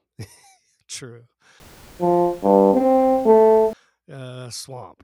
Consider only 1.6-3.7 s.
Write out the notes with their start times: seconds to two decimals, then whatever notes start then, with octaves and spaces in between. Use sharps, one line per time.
2.01 F3
2.44 G2
2.74 C4
3.26 A3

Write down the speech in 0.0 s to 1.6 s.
True.